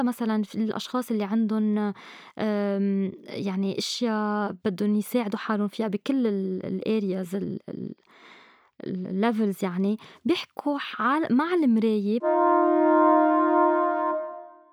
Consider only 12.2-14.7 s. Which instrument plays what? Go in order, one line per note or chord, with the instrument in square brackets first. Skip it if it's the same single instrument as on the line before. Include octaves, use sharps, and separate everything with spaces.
[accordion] D#4 F4